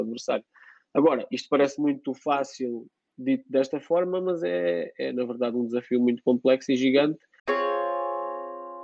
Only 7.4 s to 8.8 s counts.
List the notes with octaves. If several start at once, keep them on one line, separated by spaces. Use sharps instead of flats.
C4 F4 G#4 C#5